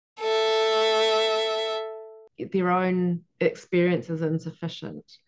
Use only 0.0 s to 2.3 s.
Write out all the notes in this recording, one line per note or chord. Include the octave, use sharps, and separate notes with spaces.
A4 E5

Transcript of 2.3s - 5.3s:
their own experience is insufficient